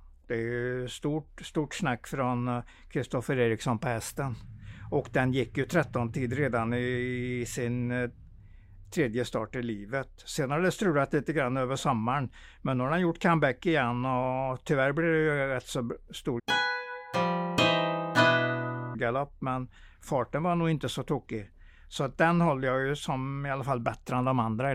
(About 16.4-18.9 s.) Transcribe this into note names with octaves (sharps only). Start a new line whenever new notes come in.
B4 G#5
F3 G3
E3 D#4 C5 D#5 E5 A#5
B2 D4 E4 B4 D#5